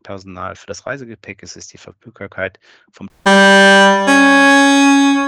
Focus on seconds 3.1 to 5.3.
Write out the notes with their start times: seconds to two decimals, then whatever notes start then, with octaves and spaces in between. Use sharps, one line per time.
3.26 G3
4.08 C#4